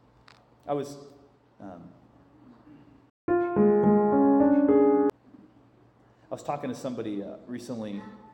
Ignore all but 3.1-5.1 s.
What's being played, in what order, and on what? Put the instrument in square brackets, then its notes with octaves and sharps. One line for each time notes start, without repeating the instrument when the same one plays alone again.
[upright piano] F4
G#3
G#3
C#4
D4
G#4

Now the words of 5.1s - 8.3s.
I was talking to somebody uh, recently,